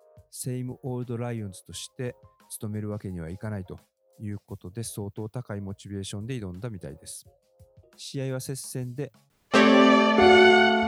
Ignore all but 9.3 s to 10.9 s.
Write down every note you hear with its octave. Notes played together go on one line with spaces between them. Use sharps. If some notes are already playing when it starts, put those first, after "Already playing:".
A3 C4 G4 C#5 D5
F#4 F5 F#5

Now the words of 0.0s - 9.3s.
セイム・オールド・ライオンズとして務めるわけにはいかないということで相当高いモチベーションで挑んだみたいです。試合は接戦で